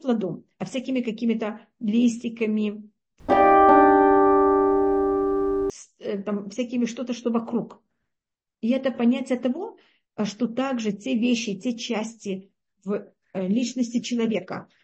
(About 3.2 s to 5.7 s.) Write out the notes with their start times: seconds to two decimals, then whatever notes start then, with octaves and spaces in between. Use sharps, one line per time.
3.28 D#4 G4 D5 G5
3.69 D4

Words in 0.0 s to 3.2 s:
плодом, а всякими какими-то листиками,